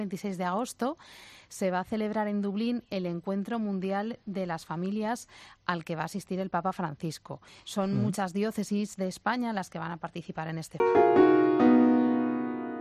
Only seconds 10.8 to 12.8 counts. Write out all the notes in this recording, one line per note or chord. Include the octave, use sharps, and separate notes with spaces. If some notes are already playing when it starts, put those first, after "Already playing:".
Already playing: F#4 A#4
F4 G#4
D#4 F#4
B3 D#4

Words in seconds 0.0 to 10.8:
26 de agosto se va a celebrar en Dublín el Encuentro Mundial de las Familias al que va a asistir el Papa Francisco. Son muchas diócesis de España las que van a participar en este